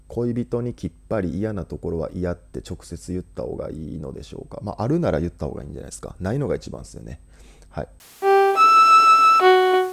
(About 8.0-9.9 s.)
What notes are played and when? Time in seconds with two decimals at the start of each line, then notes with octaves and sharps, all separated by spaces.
8.22 G4
8.57 E6
9.42 F#4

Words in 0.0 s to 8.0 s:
恋人にきっぱり嫌なところは嫌って直接言った方がいいのでしょうか？まああるなら言った方がいいんじゃないですか。ないのが一番ですよね。はい。